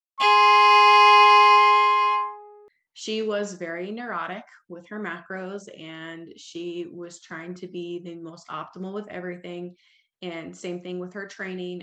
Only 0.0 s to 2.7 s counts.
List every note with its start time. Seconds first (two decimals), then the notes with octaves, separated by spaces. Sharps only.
0.20 G#4 C6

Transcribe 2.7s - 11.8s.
she was very neurotic with her macros and she was trying to be the most optimal with everything. And same thing with her training.